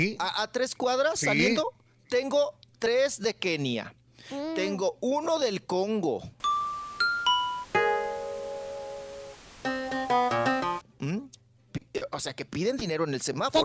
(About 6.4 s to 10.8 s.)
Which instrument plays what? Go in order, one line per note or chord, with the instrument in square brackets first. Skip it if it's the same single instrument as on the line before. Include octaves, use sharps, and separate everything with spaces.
[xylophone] D6
F6
B5
[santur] G#3 [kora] G#4 [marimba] A#4 [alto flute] C#5
[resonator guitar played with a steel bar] C4
C4
B3
A#2
C4
F3